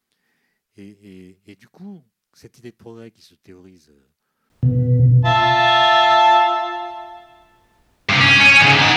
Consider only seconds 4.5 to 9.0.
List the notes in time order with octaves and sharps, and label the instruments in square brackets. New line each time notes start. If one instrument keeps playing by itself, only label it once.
[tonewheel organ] B2
[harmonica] F4 E5 A5
[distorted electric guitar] G2 C3
C#4
C#5 G#5
G#2 C#3
D#4 F#5